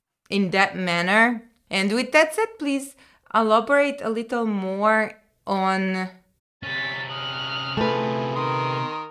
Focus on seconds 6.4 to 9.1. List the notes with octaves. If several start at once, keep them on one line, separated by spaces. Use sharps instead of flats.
C3 C#4 A6 B6
D#6 F6 F#6
F3 A3 E4 G#4 B4
D#3 A#4 C6 D#6